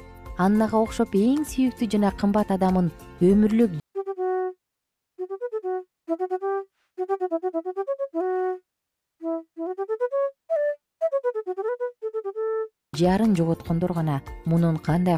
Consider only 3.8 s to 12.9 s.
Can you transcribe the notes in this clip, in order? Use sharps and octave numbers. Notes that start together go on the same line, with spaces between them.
G4
G4
F#4
F#4
G4
B4
A4
F#4
E4
F#4
F#4
G4
F#4
G4
F#4
E4
F#4
E4
F#4
G4
C#5
C#5
E4
F#4
E4
E4
F#4
G4
A4
B4
C#5
E5
D5
E5
C#5
B4
A4
F#4
G4
A4
B4
B4
A4
A4
G4
A4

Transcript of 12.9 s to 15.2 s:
жарын жоготкондор гана мунун кандай